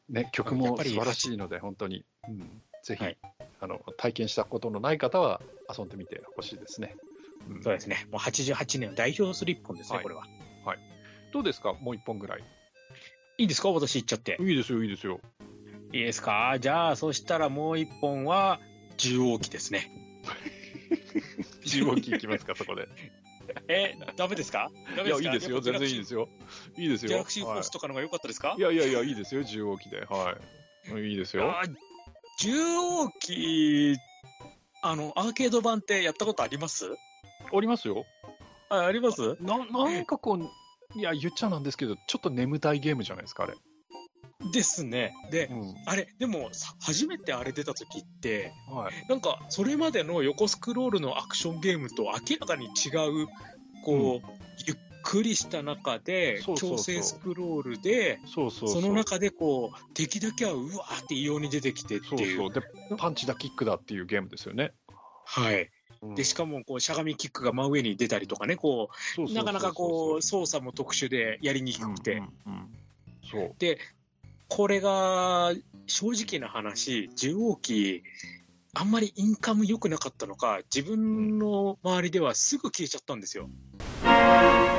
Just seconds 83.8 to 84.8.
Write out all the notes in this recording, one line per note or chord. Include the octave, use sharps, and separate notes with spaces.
F3 A#3 C#4 A#4
C#5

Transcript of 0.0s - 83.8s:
ね、曲も素晴らしいので、本当に。うん。ぜひ、はいあの、体験したことのない方は遊んでみてほしいですね。うんそうですね。もう88年を代表する一本ですね、はいこれは。どうですか？もう一本ぐらい。いいですか？私言っちゃって。いいですよ、いいですよ。いいですか？じゃあ、そしたらもう一本は、重王機ですね。中央機行きますか、そこで。え、ダメですか？ダいや、いいですよ、全然いいですよ。よ。いいですよ。ギャラクシーフォースはとかの方が良かったですか、い、いやいやいや、いいですよ、中央機で。はい。いいですよ。あー重王機、あの、アーケード版ってやったことあります？ありますよ。あ、あります？な、なんかこう、いや、言っちゃなんですけど、ちょっと眠たいゲームじゃないですか、あれ。ですね。で、うん。あれ、でも、さ初めてあれ出た時って、はい。なんか、それまでの横スクロールのアクションゲームと明らかに違う、こう、ゆっくりした中で、強制スクロールで、そうそうその中でこう、敵だけはうわーって異様に出てきてっていう。そうそう。で、パンチだ、キックだっていうゲームですよね。はい。で、しかかも、こう、しゃがみキックが真上に出たりとかね、こう、なかなかこう、操作も特殊でやりにくくて。うんうんうんそう。これが、正直な話、重王機、あんまりインカム良くなかったのか、自分の周りではすぐ消えちゃったんですよ。